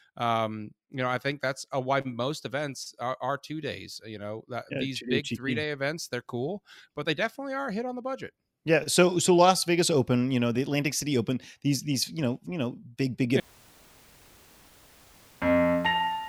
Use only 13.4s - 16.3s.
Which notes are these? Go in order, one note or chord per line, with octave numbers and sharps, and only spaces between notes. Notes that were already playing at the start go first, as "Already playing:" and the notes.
F2
A5 A#6 F7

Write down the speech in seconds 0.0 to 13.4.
um you know i think that's uh, why most events are, are two days you know that Yeah, these big three day events they're cool but they definitely are a hit on the budget Yeah, so so Las Vegas Open, you know, the Atlantic City Open, these these you know you know big big Yeah.